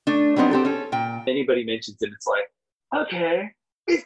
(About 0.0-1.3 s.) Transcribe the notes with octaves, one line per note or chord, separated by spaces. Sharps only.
A3 D4
F#3 G3 B3 C4 D#4
C4 G4 A4
C#4 A4
A#2 G5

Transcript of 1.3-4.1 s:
anybody mentions him, it's like, okay, it's